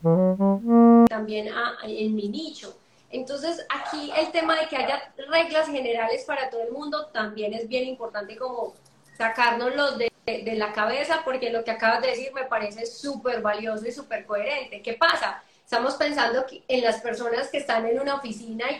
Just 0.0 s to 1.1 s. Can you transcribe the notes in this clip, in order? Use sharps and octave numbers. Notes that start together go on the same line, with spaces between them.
E3
F#3
G3
A#3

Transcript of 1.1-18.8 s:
también a, en mi nicho. Entonces, aquí el tema de que haya reglas generales para todo el mundo también es bien importante como sacárnoslo de, de la cabeza porque lo que acabas de decir me parece súper valioso y súper coherente. ¿Qué pasa? Estamos pensando en las personas que están en una oficina y